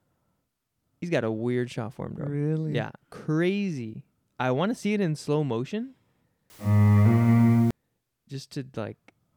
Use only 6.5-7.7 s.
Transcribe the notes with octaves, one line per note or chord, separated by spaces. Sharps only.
G#2
A#2